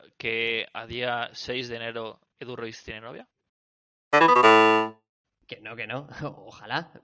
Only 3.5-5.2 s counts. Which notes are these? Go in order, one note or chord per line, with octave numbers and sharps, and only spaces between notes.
D3
E3
B3
B2
A2